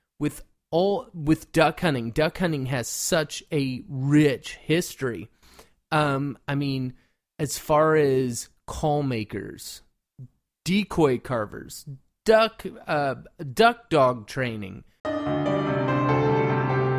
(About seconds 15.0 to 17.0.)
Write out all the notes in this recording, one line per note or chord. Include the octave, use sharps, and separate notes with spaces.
D4 D#5
D2
G3 D5
C3
D4 C5
D2 A4
G3
C3 G4
C4 G4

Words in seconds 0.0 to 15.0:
with all with duck hunting. Duck hunting has such a rich history. Um, I mean, as far as call makers, decoy carvers, duck uh, duck dog training,